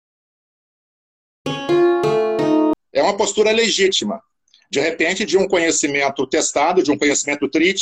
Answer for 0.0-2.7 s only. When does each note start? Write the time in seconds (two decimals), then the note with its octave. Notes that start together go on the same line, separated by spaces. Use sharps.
1.46 C#4
1.69 F4
2.03 A3
2.39 D#4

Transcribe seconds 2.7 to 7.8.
É uma postura legítima de repente, de um conhecimento testado, de um conhecimento